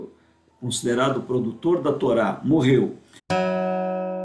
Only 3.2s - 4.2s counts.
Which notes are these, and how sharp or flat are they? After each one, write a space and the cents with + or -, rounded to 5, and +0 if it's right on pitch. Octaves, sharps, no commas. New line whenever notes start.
F#3 +0 E4 -45